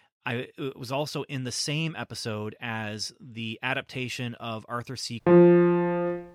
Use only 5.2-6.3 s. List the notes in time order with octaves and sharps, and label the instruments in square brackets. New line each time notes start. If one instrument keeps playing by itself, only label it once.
[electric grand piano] F3